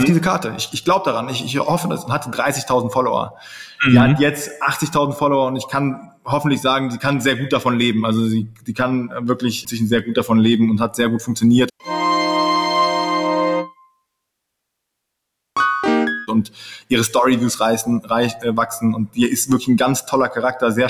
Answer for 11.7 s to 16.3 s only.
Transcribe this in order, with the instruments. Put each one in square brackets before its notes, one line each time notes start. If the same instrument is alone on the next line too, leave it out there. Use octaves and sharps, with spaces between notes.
[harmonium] F3 D#4 C5 [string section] C6
[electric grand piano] C#6 D#6 F#6
A#3 D#4 G4
G#6